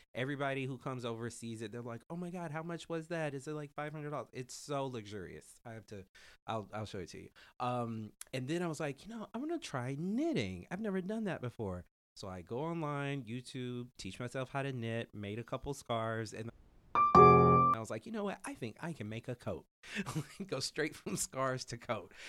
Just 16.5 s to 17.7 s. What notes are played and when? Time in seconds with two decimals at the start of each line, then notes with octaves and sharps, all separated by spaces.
16.95 D6
17.15 F1 F#4 G#4 D6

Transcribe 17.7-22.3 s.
I was like, you know what? I think I can make a coat. go straight from scarves to coat.